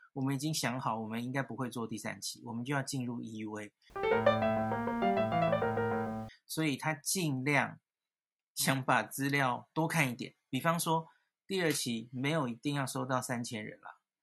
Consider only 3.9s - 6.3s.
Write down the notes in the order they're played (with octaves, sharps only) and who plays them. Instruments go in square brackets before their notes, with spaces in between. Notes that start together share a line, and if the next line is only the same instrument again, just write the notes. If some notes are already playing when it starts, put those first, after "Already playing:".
[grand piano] G4
A4
A2 A#4
A2 D5
A2 E5
A2
A#3
A#3
G3 F5
A2 E5
E3 F5
E5
A2
D5
A2 A#4
A2 A#4
A2
A2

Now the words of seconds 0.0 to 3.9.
我们已经想好，我们应该不会做第三期，我们就要进入 EUA，